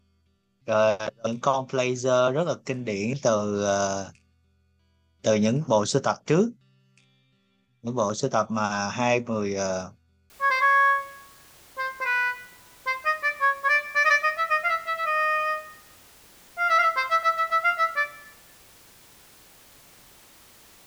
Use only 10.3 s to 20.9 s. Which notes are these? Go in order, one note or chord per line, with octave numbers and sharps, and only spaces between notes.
C#5
C5
C#5
C5
C5
B4
C5
D#5
D5
C#5
C#5
D5
D5
D#5
D5
D#5
E5
D#5
F5
E5
E5
E5
D#5
F5
E5
F5
E5
C5
E5
E5
E5
E5
F5
E5
D5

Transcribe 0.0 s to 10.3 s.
rồi những con blazer rất là kinh điển từ ờ, từ những bộ sưu tập trước. Những bộ sưu tập mà hai mười ờ,